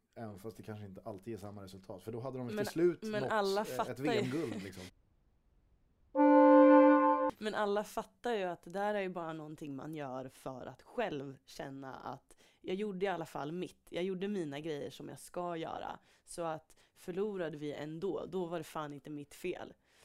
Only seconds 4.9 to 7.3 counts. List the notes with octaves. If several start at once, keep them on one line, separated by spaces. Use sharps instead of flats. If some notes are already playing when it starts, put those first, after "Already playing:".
D4 C5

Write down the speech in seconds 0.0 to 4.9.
Även fast det kanske inte alltid är samma resultat. För då hade de väl till slut men nått alla eh, ett VM-guld liksom.